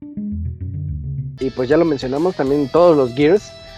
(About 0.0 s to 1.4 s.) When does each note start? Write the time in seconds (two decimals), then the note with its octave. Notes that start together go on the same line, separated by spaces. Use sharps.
0.02 D4
0.17 G#3
0.31 E2
0.45 B2
0.60 F#2
0.74 D3
0.88 D2
1.04 C#3
1.18 B2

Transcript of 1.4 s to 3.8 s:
Y pues ya lo mencionamos, también todos los Gears